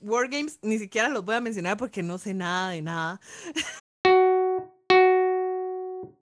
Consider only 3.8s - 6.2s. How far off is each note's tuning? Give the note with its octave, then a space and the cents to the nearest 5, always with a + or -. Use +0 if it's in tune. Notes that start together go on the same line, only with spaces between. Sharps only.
F#4 +10
F#4 +5